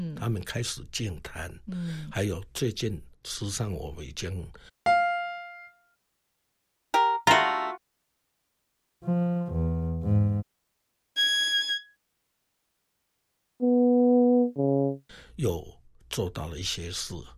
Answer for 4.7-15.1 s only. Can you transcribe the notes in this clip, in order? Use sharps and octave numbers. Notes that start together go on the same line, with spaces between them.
F5
G4 A#4
D3 G3 A3 F4 F#4 A#5
F3
E2
G#2
G#6
B3
C#3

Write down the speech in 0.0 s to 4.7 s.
他们开始净滩，嗯，还有最近，实际上我们已经